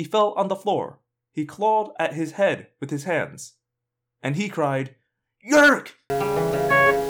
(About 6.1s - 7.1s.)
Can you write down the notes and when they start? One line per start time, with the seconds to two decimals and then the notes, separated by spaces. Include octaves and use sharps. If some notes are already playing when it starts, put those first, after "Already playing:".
Already playing: C#3
6.20 G3
6.36 E3
6.53 C#3
6.69 C#3 C#5
6.86 C#3